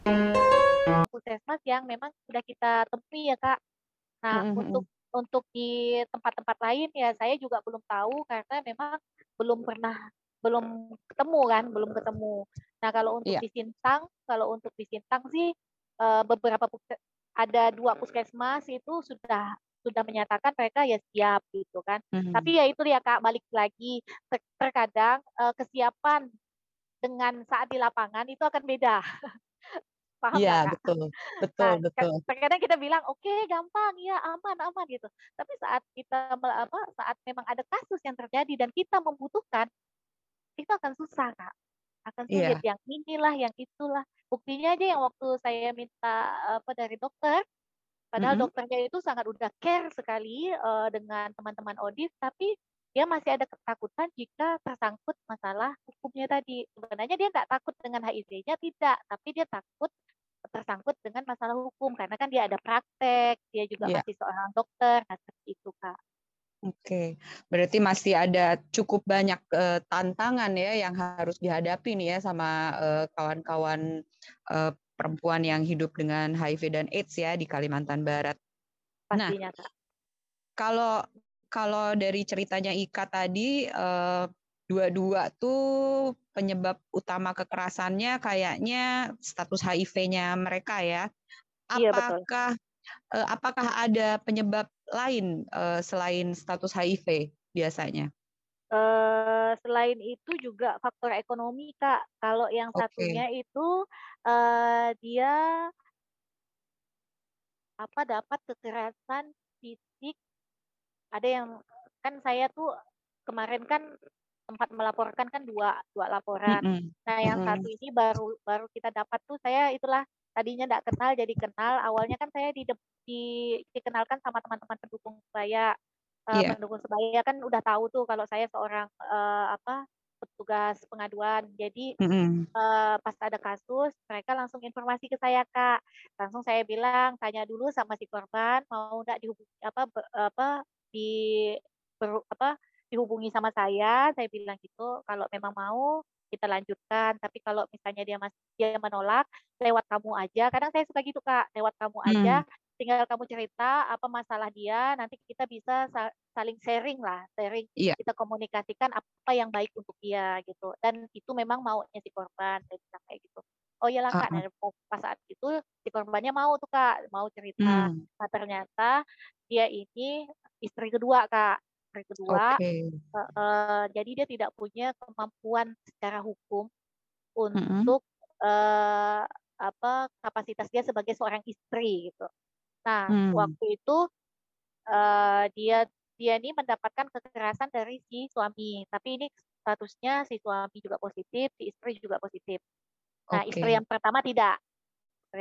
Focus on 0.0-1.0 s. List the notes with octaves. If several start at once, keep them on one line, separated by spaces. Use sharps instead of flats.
G#3
C5
C#5
E3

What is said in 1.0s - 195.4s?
puskesmas yang memang sudah kita temui ya kak nah mm -hmm. untuk untuk di tempat-tempat lain ya saya juga belum tahu karena memang belum pernah belum ketemu kan belum ketemu nah kalau untuk yeah. di Sintang kalau untuk di Sintang sih beberapa ada dua puskesmas itu sudah sudah menyatakan mereka ya siap gitu kan. Mm-hmm. Tapi ya itu ya Kak balik lagi ter- terkadang uh, kesiapan dengan saat di lapangan itu akan beda. Paham Iya, betul. Betul, nah, betul. Terkadang kita bilang oke okay, gampang ya aman aman gitu. Tapi saat kita apa saat memang ada kasus yang terjadi dan kita membutuhkan itu akan susah Kak. Akan sulit yeah. yang inilah yang itulah buktinya aja yang waktu saya minta apa dari dokter padahal mm -hmm. dokternya itu sangat udah care sekali uh, dengan teman-teman audit tapi dia masih ada ketakutan jika tersangkut masalah hukumnya tadi sebenarnya dia nggak takut dengan HIV-nya tidak tapi dia takut tersangkut dengan masalah hukum karena kan dia ada praktek dia juga yeah. masih seorang dokter nah seperti itu kak Oke, berarti masih ada cukup banyak uh, tantangan ya yang harus dihadapi nih ya sama uh, kawan-kawan uh, perempuan yang hidup dengan HIV dan AIDS ya di Kalimantan Barat. Nah, Pastinya, nah, kalau kalau dari ceritanya Ika tadi uh, dua-dua tuh penyebab utama kekerasannya kayaknya status HIV-nya mereka ya. Iya, apakah iya, apakah ada penyebab lain uh, selain status HIV biasanya? Uh, selain itu juga faktor ekonomi kak. Kalau yang okay. satunya itu uh, dia apa dapat kekerasan fisik. Ada yang kan saya tuh kemarin kan tempat melaporkan kan dua dua laporan. Mm -hmm. Nah yang mm -hmm. satu ini baru baru kita dapat tuh saya itulah tadinya tidak kenal jadi kenal. Awalnya kan saya di, di dikenalkan sama teman-teman pendukung saya. Uh, yeah. Pendukung sebaya kan udah tahu tuh kalau saya seorang uh, apa petugas pengaduan. Jadi mm -hmm. uh, pas ada kasus mereka langsung informasi ke saya kak. Langsung saya bilang tanya dulu sama si korban mau nggak dihubungi apa apa di ber, apa dihubungi sama saya, saya bilang gitu, kalau memang mau kita lanjutkan, tapi kalau misalnya dia masih dia menolak, lewat kamu aja. Kadang saya suka gitu kak, lewat kamu hmm. aja, tinggal kamu cerita apa masalah dia, nanti kita bisa saling sharing lah, sharing, yeah. kita komunikasikan apa yang baik untuk dia gitu. Dan itu memang maunya si korban, saya bilang kayak gitu. Oh iya lah kak, uh -uh. pas saat itu si korbannya mau tuh kak, mau cerita. Hmm. Nah ternyata dia ini istri kedua kak yang kedua, okay. uh, uh, jadi dia tidak punya kemampuan secara hukum untuk mm-hmm. uh, apa kapasitas dia sebagai seorang istri gitu. Nah, mm. waktu itu uh, dia dia ini mendapatkan kekerasan dari si suami, tapi ini statusnya si suami juga positif, si istri juga positif. Nah, okay. istri yang pertama tidak, istri